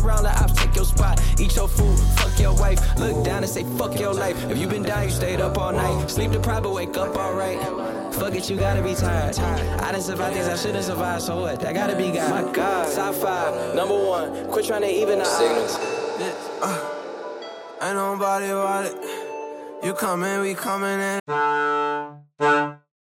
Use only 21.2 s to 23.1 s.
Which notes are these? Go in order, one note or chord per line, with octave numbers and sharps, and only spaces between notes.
D3
D3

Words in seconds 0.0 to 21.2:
around, let ops take your spot. Eat your food, fuck your wife. Look down and say fuck your life. If you been down, you stayed up all night. Sleep deprived, but wake up alright. Fuck it, you gotta be tired. I didn't survive things I shouldn't survive, so what? That gotta be God. My God. Top five, number one. Quit trying to even the signals. Uh, ain't nobody about it. You coming, we coming, ain't